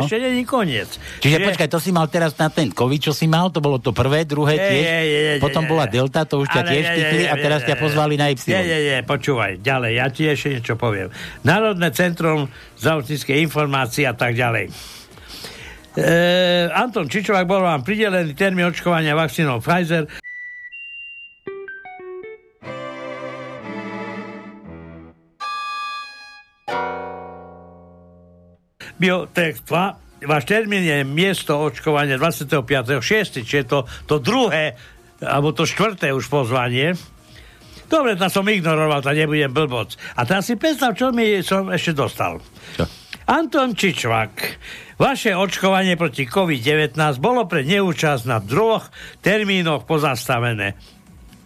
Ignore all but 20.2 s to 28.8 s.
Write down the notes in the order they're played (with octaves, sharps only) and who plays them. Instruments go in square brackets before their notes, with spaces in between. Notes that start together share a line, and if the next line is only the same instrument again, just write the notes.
[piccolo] B6
F7
[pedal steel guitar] G4
G6
F#5
F#4
A4
[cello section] C3 E4 C5 D5
A#2 G3 G#3 D4 E4 A4
E2
[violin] G#5 [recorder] D6
[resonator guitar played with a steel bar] F2 F#4 A#4 B4 D5 G#5